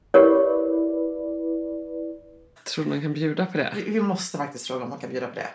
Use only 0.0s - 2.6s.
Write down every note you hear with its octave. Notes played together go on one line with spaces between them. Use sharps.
E4 G4 A#4 B4 C#5 D5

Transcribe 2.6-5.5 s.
Tror du man kan bjuda på det? Vi, vi måste faktiskt fråga om hon kan bjuda på det.